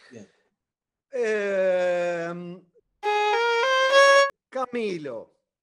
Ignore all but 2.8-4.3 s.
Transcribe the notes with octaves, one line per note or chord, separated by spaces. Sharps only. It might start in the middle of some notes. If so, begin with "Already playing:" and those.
G#4
A#4
C5
C#5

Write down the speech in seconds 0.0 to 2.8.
Eh,